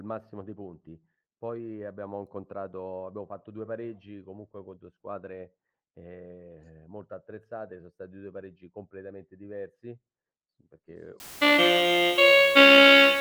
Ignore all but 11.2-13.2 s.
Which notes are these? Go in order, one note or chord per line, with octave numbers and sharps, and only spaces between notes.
D4
F3
C#5
C#4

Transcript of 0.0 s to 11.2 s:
massimo dei punti. Poi abbiamo incontrato, abbiamo fatto due pareggi comunque con due squadre eh, molto attrezzate, sono stati due pareggi completamente diversi, perché